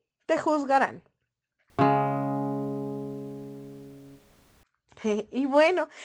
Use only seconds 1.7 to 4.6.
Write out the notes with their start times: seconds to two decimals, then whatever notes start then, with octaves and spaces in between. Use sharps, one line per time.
1.79 C#3 G#3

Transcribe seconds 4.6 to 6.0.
Y bueno,